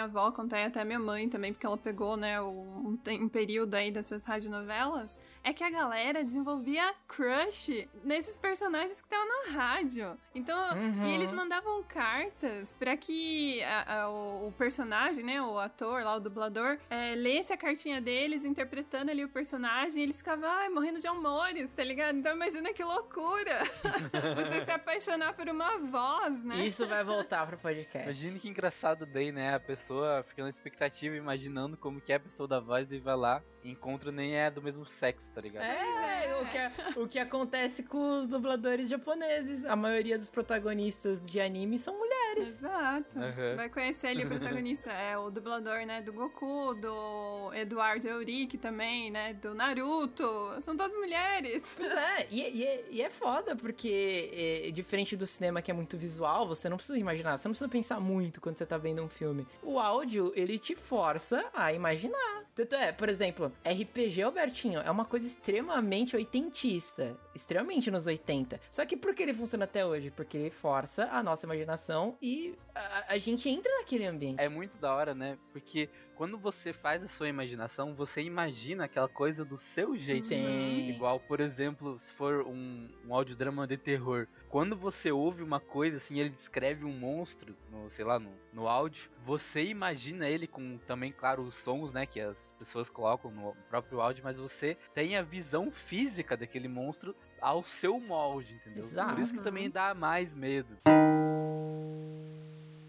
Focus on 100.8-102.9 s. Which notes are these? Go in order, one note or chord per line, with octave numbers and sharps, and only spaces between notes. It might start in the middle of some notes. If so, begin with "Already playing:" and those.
D#3 B4